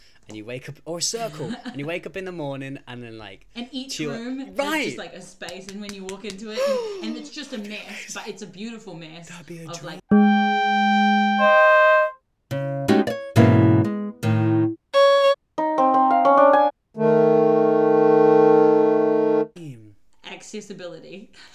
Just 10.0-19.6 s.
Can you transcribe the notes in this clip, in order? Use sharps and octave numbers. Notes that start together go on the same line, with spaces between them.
G#3 G5
C5 D#5
C#3
G#3 A3 C#4 D#4 F#4 G4
C#5 D5
G#2 B2 E3 A#3 C#4 E4
G#3
A2 D#3
C#5
D#4
C4
C4
F5
C#4
D4
G#5
D#3 A3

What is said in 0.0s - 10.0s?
and you wake up or a circle and you wake up in the morning and then like And each chill- room is right just like a space, and when you walk into it, and it's just a mess, but it's a beautiful mess that'd be a of like